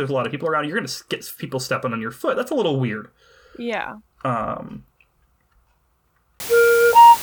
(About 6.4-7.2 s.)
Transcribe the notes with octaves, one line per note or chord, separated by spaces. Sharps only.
A#4
A#5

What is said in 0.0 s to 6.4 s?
there's a lot of people around. You're going to get people stepping on your foot. That's a little weird. Yeah. Um,